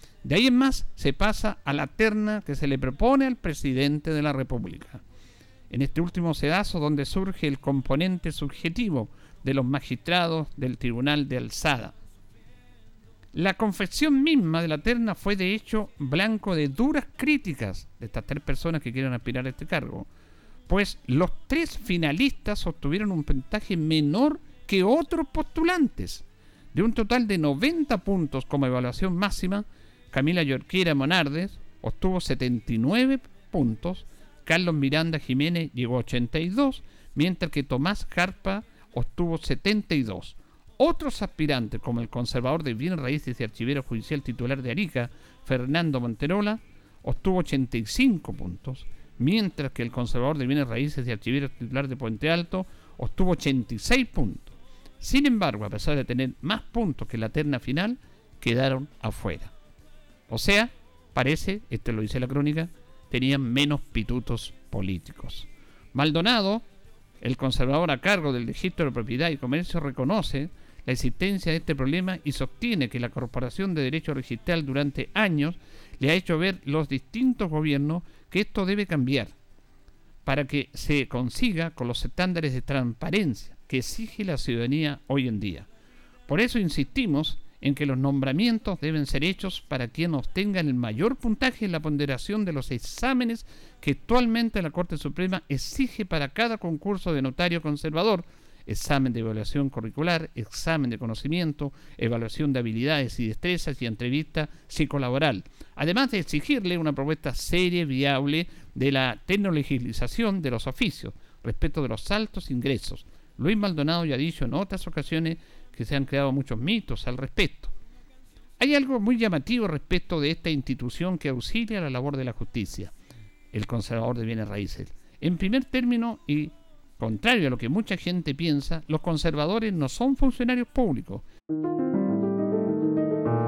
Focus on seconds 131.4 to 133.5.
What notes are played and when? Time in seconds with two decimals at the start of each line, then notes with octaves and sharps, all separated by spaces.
131.49 D#3
131.64 F4
131.79 C4
131.94 G3
132.08 A2
132.23 G4
132.38 D#4
132.52 A3
132.67 D#3
132.82 D#3
132.97 D#4
133.11 A3
133.25 A#2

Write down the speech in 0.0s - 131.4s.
De ahí en más se pasa a la terna que se le propone al presidente de la República. En este último sedazo donde surge el componente subjetivo de los magistrados del Tribunal de Alzada. La confección misma de la terna fue de hecho blanco de duras críticas de estas tres personas que quieren aspirar a este cargo, pues los tres finalistas obtuvieron un puntaje menor que otros postulantes. De un total de 90 puntos como evaluación máxima, Camila Yorquera Monardes obtuvo 79 puntos, Carlos Miranda Jiménez llegó a 82, mientras que Tomás Carpa obtuvo 72. Otros aspirantes, como el conservador de bienes raíces y archivero judicial titular de Arica, Fernando Monterola, obtuvo 85 puntos, mientras que el conservador de bienes raíces y archivero titular de Puente Alto obtuvo 86 puntos. Sin embargo, a pesar de tener más puntos que la terna final, quedaron afuera. O sea, parece, esto lo dice la crónica, tenían menos pitutos políticos. Maldonado, el conservador a cargo del registro de propiedad y comercio, reconoce la existencia de este problema y sostiene que la Corporación de Derecho Registral durante años le ha hecho ver los distintos gobiernos que esto debe cambiar para que se consiga con los estándares de transparencia que exige la ciudadanía hoy en día. Por eso insistimos en que los nombramientos deben ser hechos para quien obtenga el mayor puntaje en la ponderación de los exámenes que actualmente la Corte Suprema exige para cada concurso de notario conservador, examen de evaluación curricular, examen de conocimiento, evaluación de habilidades y destrezas y entrevista psicolaboral, además de exigirle una propuesta seria y viable de la tecnologización de los oficios respecto de los altos ingresos. Luis Maldonado ya ha dicho en otras ocasiones que se han creado muchos mitos al respecto. Hay algo muy llamativo respecto de esta institución que auxilia la labor de la justicia, el conservador de bienes raíces. En primer término, y contrario a lo que mucha gente piensa, los conservadores no son funcionarios públicos